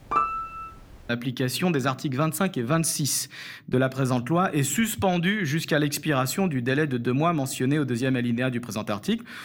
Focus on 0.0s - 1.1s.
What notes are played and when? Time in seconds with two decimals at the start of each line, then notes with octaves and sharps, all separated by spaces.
0.11 D6
0.16 E6